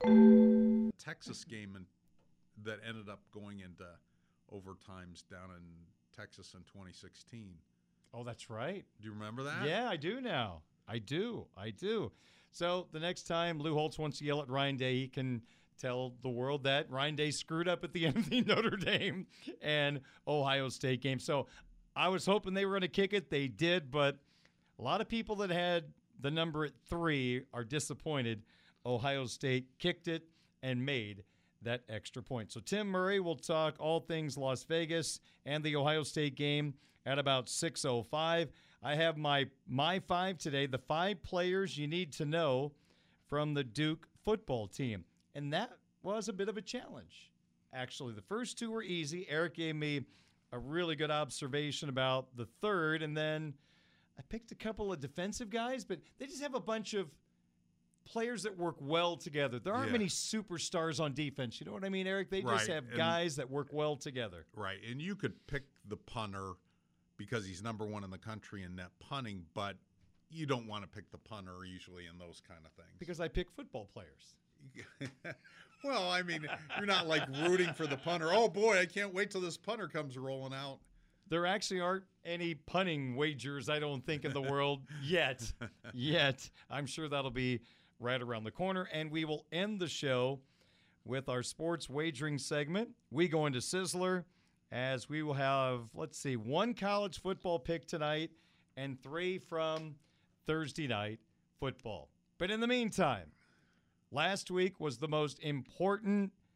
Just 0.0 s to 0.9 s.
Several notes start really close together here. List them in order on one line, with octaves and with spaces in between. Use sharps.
B4 A3 G4